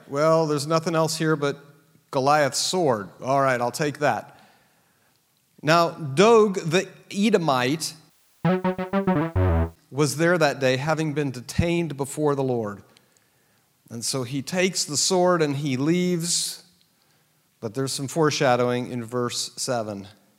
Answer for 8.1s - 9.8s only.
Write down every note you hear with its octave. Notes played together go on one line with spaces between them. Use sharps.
E3
F#3
F#3
F#3
G3
F#3
D3
E3
F#2
E2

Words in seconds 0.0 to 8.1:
Well, there's nothing else here but Goliath's sword. All right, I'll take that. Now, Doeg the Edomite